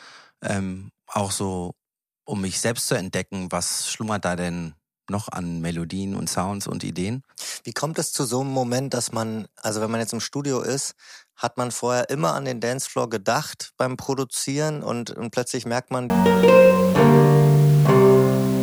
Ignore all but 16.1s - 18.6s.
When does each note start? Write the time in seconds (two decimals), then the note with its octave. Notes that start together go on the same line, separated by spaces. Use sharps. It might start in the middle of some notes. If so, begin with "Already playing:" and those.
Already playing: F#2 F#3 A#3
16.26 A#4
16.43 A#4
16.48 C5
16.95 D2 D3 G3 A#3
17.85 C2 C3 G3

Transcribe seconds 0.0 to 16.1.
Ähm, auch so, um mich selbst zu entdecken, was schlummert da denn noch an Melodien und Sounds und Ideen. Wie kommt es zu so einem Moment, dass man, also wenn man jetzt im Studio ist, hat man vorher immer an den Dancefloor gedacht beim Produzieren und, und plötzlich merkt man,